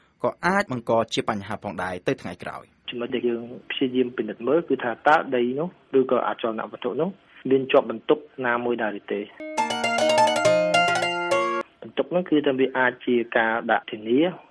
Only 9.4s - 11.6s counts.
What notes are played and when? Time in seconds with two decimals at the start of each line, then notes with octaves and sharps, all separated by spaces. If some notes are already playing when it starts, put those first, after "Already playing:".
Already playing: D#4
9.58 A#3 A5
9.70 F#5
9.84 F5
9.98 D#4 F#5
10.09 A#5
10.18 A5
10.27 F#5
10.36 F5
10.45 F3 D#5
10.74 F5
10.88 F3
10.95 F#5
11.02 F5
11.31 A#3 C#5